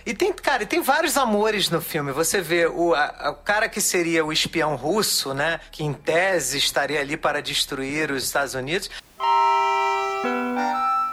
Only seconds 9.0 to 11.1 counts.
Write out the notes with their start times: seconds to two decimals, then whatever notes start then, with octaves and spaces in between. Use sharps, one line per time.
9.20 G4 E5 A#5 C6
10.24 B3 B4
10.57 D4 F5 G5 A#5
10.74 E6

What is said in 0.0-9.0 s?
E tem, cara, e tem vários amores no filme. Você vê o, a, o cara que seria o espião russo, né? Que em tese estaria ali para destruir os Estados Unidos.